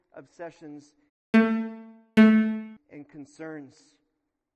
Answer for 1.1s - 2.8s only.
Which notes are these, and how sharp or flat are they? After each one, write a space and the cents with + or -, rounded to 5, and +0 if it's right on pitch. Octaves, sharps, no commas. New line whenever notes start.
A3 +30
A3 -10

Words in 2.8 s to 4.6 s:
and concerns.